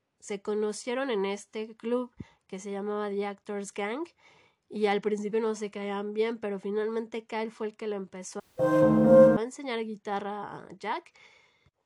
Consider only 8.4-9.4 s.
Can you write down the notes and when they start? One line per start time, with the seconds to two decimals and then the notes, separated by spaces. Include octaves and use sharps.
8.59 D#3 C5
8.82 D2
9.04 A#3 C5